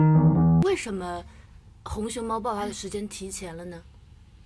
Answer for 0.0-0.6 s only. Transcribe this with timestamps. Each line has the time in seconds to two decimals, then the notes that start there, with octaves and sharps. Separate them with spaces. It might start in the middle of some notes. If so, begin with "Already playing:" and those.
Already playing: D#3
0.15 E2
0.35 E2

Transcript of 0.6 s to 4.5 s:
为什么红熊猫爆发的时间提前了呢？